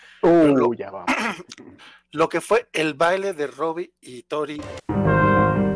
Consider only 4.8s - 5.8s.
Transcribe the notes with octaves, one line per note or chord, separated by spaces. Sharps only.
G#2 D#3 G3
G#1 A#4 C5
G#2 D#3 G3
G#1
D#3 G3